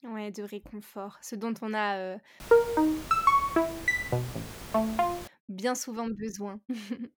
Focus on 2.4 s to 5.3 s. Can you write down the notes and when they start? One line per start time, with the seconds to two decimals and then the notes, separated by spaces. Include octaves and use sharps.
2.51 A#4
2.77 D#4
3.11 E6
3.27 C#6
3.56 E4
3.88 B6
4.12 B2
4.35 A1
4.74 A3
4.99 F4